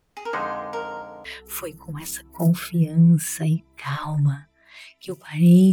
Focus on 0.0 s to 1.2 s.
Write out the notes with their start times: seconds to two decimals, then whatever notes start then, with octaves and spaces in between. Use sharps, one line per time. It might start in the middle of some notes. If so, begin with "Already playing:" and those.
0.17 G#4
0.25 A#4
0.33 F2 D3 G#3 D#4 C5
0.73 A#4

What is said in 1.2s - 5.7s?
foi com essa confiança e calma que eu parei